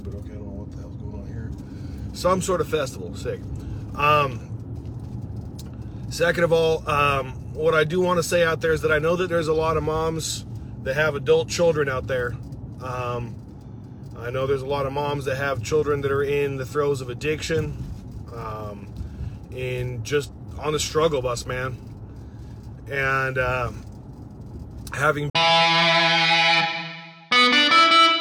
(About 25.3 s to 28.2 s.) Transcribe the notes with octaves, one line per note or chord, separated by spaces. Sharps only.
E3
B3
D4
E4
E4